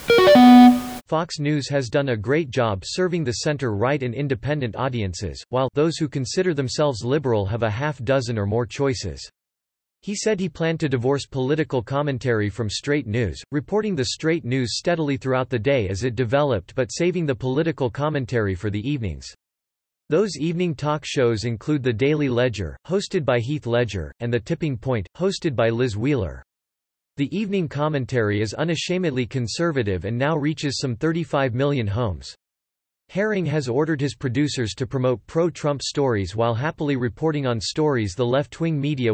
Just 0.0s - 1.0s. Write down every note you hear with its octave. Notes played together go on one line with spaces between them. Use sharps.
A#4
F#4
D5
B3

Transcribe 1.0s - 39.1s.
Fox News has done a great job serving the center-right and independent audiences, while those who consider themselves liberal have a half dozen or more choices. He said he planned to divorce political commentary from straight news, reporting the straight news steadily throughout the day as it developed but saving the political commentary for the evenings. Those evening talk shows include The Daily Ledger, hosted by Heath Ledger, and The Tipping Point, hosted by Liz Wheeler. The evening commentary is unashamedly conservative and now reaches some 35 million homes. Herring has ordered his producers to promote pro-Trump stories while happily reporting on stories the left-wing media